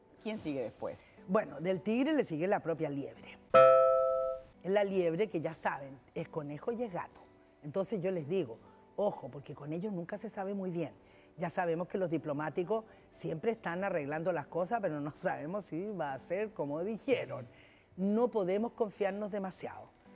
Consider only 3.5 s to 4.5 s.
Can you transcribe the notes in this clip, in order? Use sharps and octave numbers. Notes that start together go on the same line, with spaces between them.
C5 E5 E6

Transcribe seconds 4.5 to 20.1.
La liebre, que ya saben, es conejo y es gato. Entonces yo les digo, ojo, porque con ellos nunca se sabe muy bien. Ya sabemos que los diplomáticos siempre están arreglando las cosas, pero no sabemos si va a ser como dijeron. No podemos confiarnos demasiado.